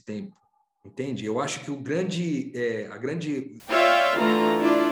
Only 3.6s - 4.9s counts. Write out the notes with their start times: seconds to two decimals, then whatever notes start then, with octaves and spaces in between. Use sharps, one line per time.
3.70 F4 C#5 D5 E5 F5 G5
4.17 D3 E3 A3 F4 A#5
4.60 D4 E4 F4 D5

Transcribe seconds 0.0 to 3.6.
tempo, entende? Eu acho que o grande, é, a grande,